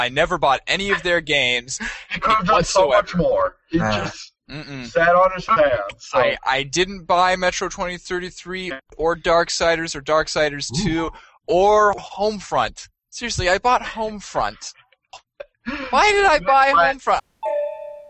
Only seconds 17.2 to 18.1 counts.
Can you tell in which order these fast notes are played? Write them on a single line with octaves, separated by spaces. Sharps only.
A5 D#5 D5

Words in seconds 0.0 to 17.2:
I never bought any of their games. He could have done so much more. He Ah. just Mm-mm. sat on his hands. So, I, I didn't buy Metro 2033 or Darksiders or Darksiders 2 or Homefront. Seriously, I bought Homefront. Why did I buy Buy- Homefront?